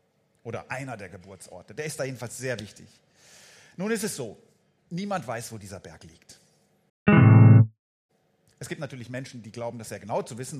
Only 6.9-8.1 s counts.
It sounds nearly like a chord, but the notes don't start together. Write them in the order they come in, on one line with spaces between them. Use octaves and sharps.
G#3 E3 C3 A2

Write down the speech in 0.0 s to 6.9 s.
Oder einer der Geburtsorte. Der ist da jedenfalls sehr wichtig. Nun ist es so, niemand weiß, wo dieser Berg liegt.